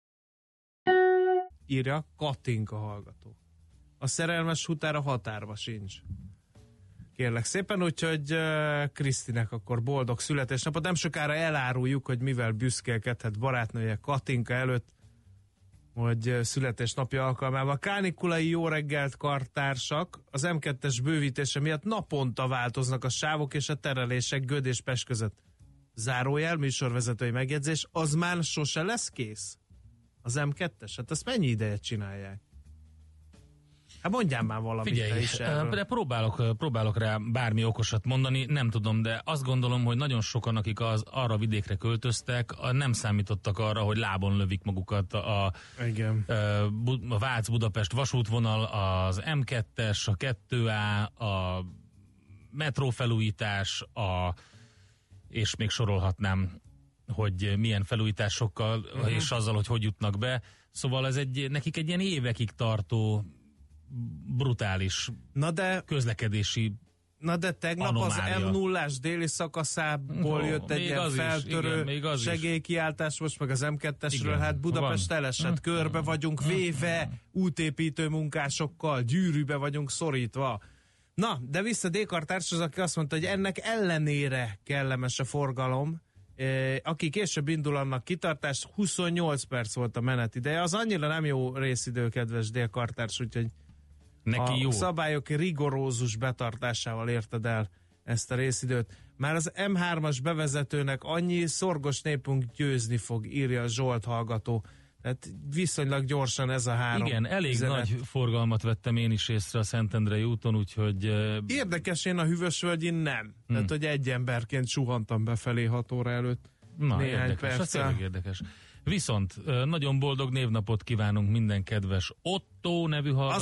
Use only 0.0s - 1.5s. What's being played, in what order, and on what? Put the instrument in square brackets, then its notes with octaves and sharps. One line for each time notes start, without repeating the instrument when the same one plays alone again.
[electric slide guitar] F#4